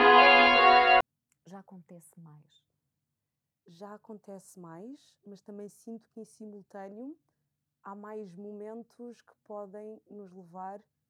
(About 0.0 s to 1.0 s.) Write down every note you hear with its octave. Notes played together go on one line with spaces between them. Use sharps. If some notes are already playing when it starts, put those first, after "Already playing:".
Already playing: B3 F4 G#4
C#5 F5
B3 F#4